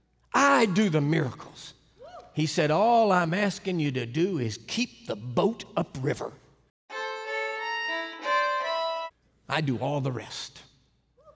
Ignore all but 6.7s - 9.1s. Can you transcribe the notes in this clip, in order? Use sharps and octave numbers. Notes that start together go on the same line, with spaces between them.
A4 C5
A4 C#5
A#5
E4
C5 D5
E5 B5